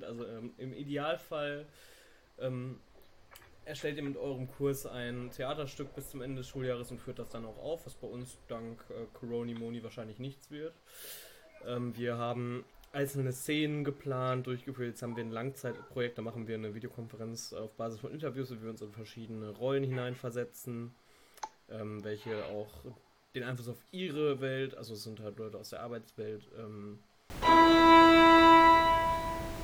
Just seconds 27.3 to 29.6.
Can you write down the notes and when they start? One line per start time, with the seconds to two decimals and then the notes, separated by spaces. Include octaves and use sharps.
27.43 E4 B5